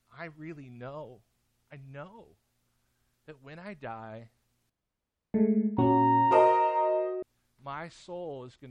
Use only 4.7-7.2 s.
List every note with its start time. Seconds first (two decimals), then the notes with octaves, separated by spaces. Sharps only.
5.34 G#3 A3
5.78 A#2 C#4 F#4 A#5
6.31 F#4 A#4 C5 D#5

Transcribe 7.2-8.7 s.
my soul is going